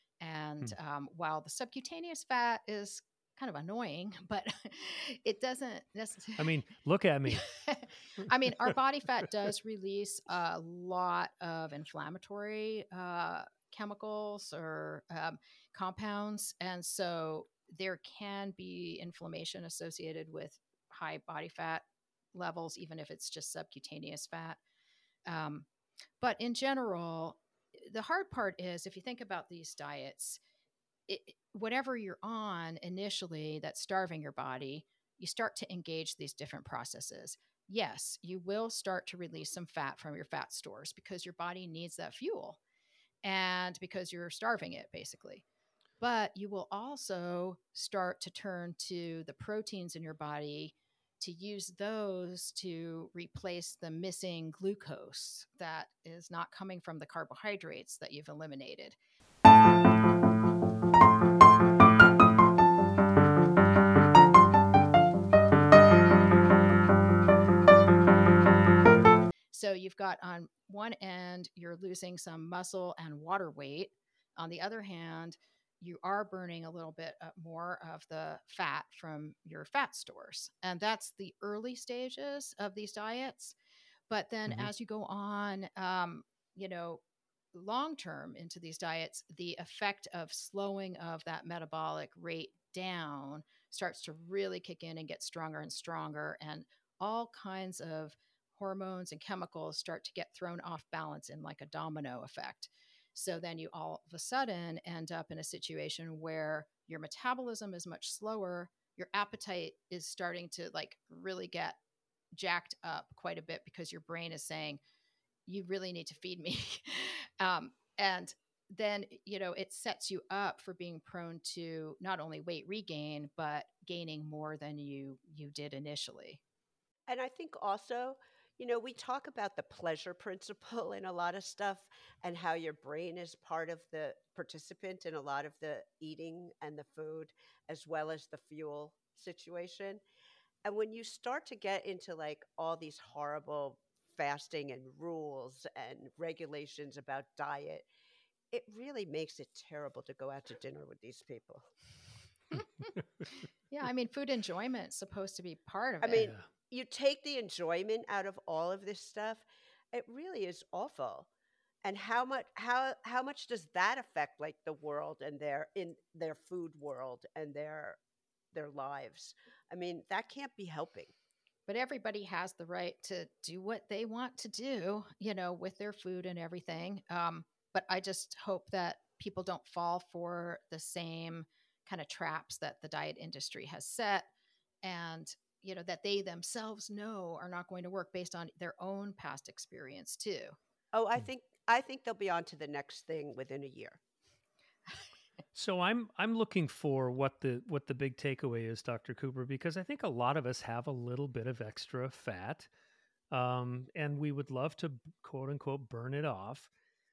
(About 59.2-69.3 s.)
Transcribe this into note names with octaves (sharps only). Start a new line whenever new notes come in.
A2 A5
F3
A2
F3
A2
F3
A2
F3
A#5
A2 C6
F3
A2 C6
F3
A2 D6
F3 F6
A2 D#6
F3 C6
F3 A5
G2
G2
D3
F3
G2
G2
D3
F3 A#5
G2 C6
G2 A5
D3 G5
F3 F5
G2
G2 D#5
D3
G2 D#5
F3
G2
F3
G2
F3
G2
F3
G2 D5
F3
G2 D5
F3
G2
F3
G2
F3
A2 A#4
F3 A4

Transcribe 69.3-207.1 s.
So you've got on one end, you're losing some muscle and water weight. On the other hand, you are burning a little bit uh, more of the fat from your fat stores. And that's the early stages of these diets. But then mm-hmm. as you go on, um, you know, long term into these diets, the effect of slowing of that metabolic rate down starts to really kick in and get stronger and stronger. And all kinds of hormones and chemicals start to get thrown off balance in like a domino effect. So then you all of a sudden end up in a situation where your metabolism is much slower, your appetite is starting to like really get jacked up quite a bit because your brain is saying, you really need to feed me. um, and then you know it sets you up for being prone to not only weight regain but gaining more than you you did initially and i think also you know, we talk about the pleasure principle in a lot of stuff and how your brain is part of the participant in a lot of the eating and the food, as well as the fuel situation. And when you start to get into like all these horrible fasting and rules and regulations about diet, it really makes it terrible to go out to dinner with these people. yeah, I mean, food enjoyment is supposed to be part of I it. I mean, you take the enjoyment out of all of this stuff, it really is awful. And how much how how much does that affect like the world and their in their food world and their their lives? I mean, that can't be helping. But everybody has the right to do what they want to do, you know, with their food and everything. Um, but I just hope that people don't fall for the same kind of traps that the diet industry has set and you know that they themselves know are not going to work based on their own past experience too. Oh i hmm. think i think they'll be on to the next thing within a year. So i'm i'm looking for what the what the big takeaway is dr cooper because i think a lot of us have a little bit of extra fat um, and we would love to quote unquote burn it off.